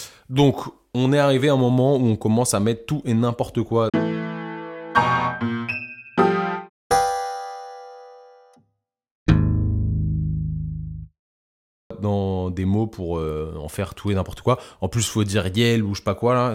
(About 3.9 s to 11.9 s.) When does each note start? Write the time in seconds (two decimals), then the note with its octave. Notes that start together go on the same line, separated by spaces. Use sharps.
3.94 E3 A3
4.95 F1 B2 G#5 A#5 C#6 G6
5.41 A#2
5.69 D#7 E7
6.18 F3 G3 F4 G4 A4 D#6
6.91 B4 D5 D#5 F5 G5 G#5
9.28 G#1 D#2 G#2